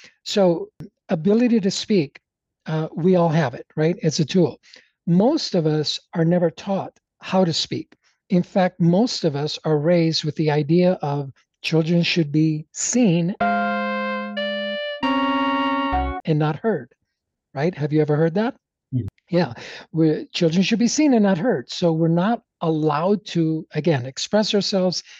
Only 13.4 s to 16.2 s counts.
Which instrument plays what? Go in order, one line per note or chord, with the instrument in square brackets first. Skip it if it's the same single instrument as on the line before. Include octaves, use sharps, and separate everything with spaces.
[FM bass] G#3 [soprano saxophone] C5 [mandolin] F5
[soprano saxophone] D5
[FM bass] C4 [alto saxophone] C#4 [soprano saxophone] A#5
[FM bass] C2 [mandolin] F#4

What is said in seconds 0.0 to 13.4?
So, ability to speak, uh, we all have it, right? It's a tool. Most of us are never taught how to speak. In fact, most of us are raised with the idea of children should be seen